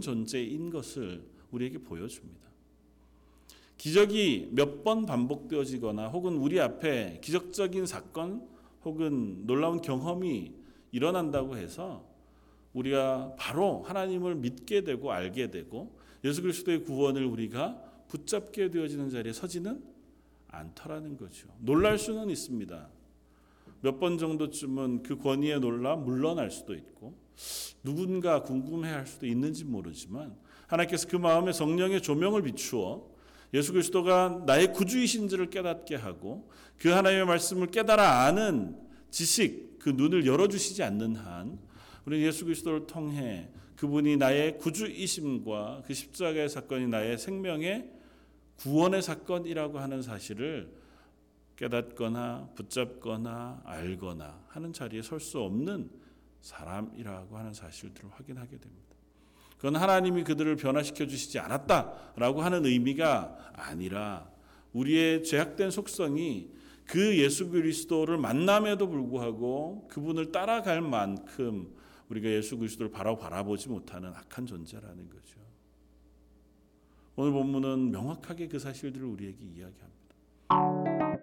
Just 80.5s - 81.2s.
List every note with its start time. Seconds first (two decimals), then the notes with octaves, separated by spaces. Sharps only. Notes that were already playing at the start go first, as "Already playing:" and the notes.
Already playing: D3 F#3
80.86 E4
81.00 D#4